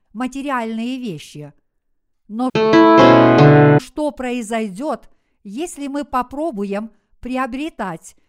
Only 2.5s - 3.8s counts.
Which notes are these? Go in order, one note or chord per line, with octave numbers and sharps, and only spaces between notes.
A3
E4
B2 C#4 C5
D3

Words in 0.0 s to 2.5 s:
материальные вещи. Но